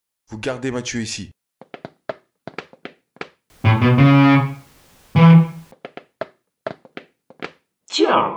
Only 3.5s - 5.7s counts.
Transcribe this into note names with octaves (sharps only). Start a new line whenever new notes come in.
A2
B2
C#3
E3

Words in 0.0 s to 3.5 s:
vous gardez Mathieu ici.